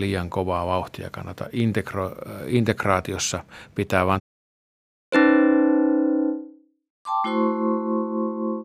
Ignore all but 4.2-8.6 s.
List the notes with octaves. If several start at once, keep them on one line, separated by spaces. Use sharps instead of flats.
C#4 D#4 B4 C5
G5 A5 C6 D6
A3 E4 F#4 C5 C6 C#6